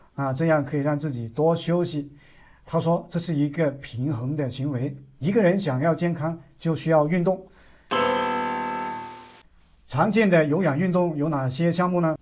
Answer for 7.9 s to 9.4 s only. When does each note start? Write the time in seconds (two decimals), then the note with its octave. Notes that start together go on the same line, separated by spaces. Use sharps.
7.91 D#1 B3 C5 E6 F#7 G7